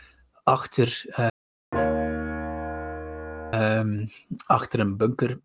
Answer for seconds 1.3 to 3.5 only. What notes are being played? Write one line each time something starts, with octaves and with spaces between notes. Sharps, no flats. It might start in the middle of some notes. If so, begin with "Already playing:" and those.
D#2 F4 C#5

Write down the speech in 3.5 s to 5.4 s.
um, achter een bunker.